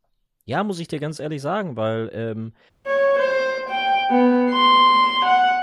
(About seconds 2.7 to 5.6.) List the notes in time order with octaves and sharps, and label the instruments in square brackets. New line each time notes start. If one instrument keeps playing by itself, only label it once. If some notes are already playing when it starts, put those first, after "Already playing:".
[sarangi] C#5
C5
G5
B3
C6
F#5